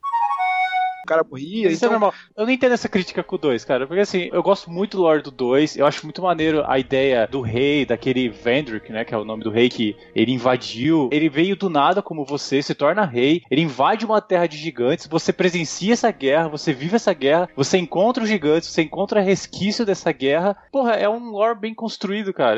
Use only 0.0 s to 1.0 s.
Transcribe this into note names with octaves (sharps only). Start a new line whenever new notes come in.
C#6
A#5
G#5
C#6
F#5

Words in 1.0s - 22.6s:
cara morria. Isso é então... é normal. Eu não entendo essa crítica com o 2, cara, porque assim, eu gosto muito do lore do 2, eu acho muito maneiro a ideia do rei, daquele Vendrick, né, que é o nome do rei que ele invadiu, ele veio do nada como você, se torna rei, ele invade uma terra de gigantes, você presencia essa guerra, você vive essa guerra, você encontra os gigantes, você encontra resquício dessa guerra. Porra, é um lore bem construído, cara.